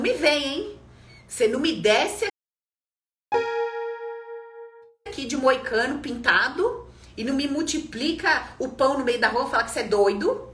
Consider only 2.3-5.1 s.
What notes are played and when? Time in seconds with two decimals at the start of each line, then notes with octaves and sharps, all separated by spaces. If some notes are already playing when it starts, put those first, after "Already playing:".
3.32 A#4 G#5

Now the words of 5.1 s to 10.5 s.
aqui de moicano pintado e não me multiplica o pão no meio da rua, falar que você é doido,